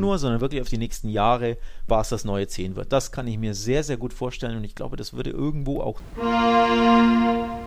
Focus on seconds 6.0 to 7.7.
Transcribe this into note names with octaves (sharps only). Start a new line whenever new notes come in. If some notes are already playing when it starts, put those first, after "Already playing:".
A#3 F4